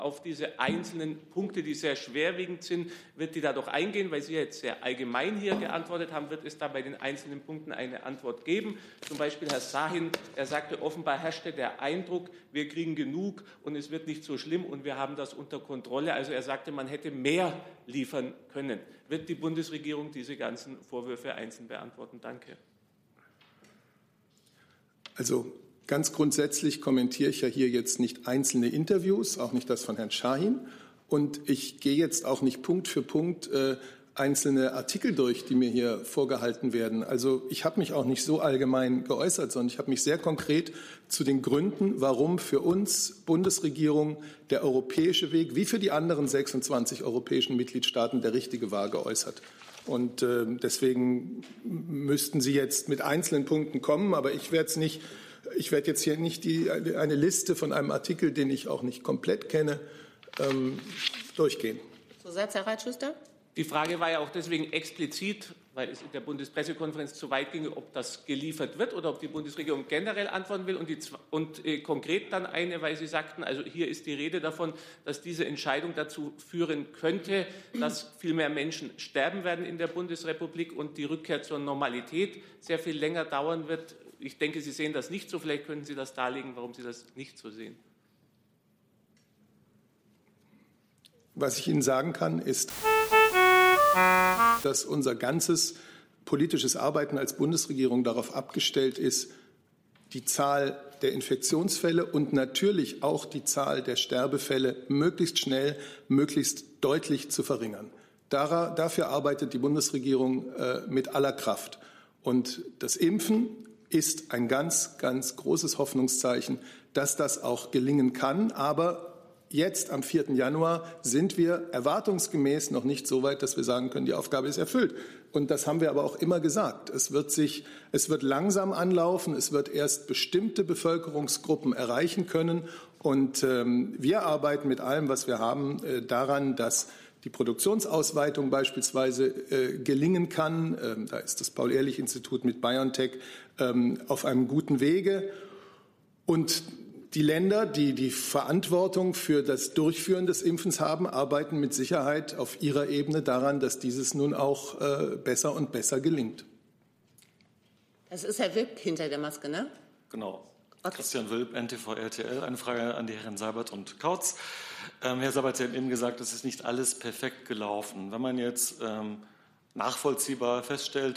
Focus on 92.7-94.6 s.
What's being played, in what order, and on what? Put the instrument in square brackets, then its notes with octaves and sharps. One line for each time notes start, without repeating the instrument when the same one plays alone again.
[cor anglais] A4
A4
F#4
D5
F#3
A#3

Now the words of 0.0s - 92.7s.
auf diese einzelnen Punkte, die sehr schwerwiegend sind, wird die da doch eingehen, weil Sie jetzt sehr allgemein hier geantwortet haben, wird es da bei den einzelnen Punkten eine Antwort geben? Zum Beispiel Herr Sahin, er sagte, offenbar herrschte der Eindruck, wir kriegen genug und es wird nicht so schlimm und wir haben das unter Kontrolle. Also er sagte, man hätte mehr liefern können. Wird die Bundesregierung diese ganzen Vorwürfe einzeln beantworten? Beantworten. Danke. Also ganz grundsätzlich kommentiere ich ja hier jetzt nicht einzelne Interviews, auch nicht das von Herrn Schahin. Und ich gehe jetzt auch nicht Punkt für Punkt äh, einzelne Artikel durch, die mir hier vorgehalten werden. Also ich habe mich auch nicht so allgemein geäußert, sondern ich habe mich sehr konkret zu den Gründen, warum für uns Bundesregierung der europäische Weg, wie für die anderen 26 europäischen Mitgliedstaaten, der richtige war, geäußert. Und äh, deswegen müssten Sie jetzt mit einzelnen Punkten kommen, aber ich werde nicht. Ich werde jetzt hier nicht die, eine Liste von einem Artikel, den ich auch nicht komplett kenne, ähm, durchgehen. Zusatz, Herr Reitschuster? Die Frage war ja auch deswegen explizit, weil es in der Bundespressekonferenz zu weit ginge, ob das geliefert wird oder ob die Bundesregierung generell antworten will. Und, die, und äh, konkret dann eine, weil Sie sagten, also hier ist die Rede davon, dass diese Entscheidung dazu führen könnte, dass viel mehr Menschen sterben werden in der Bundesrepublik und die Rückkehr zur Normalität sehr viel länger dauern wird. Ich denke, Sie sehen das nicht so. Vielleicht können Sie das darlegen, warum Sie das nicht so sehen. Was ich Ihnen sagen kann, ist,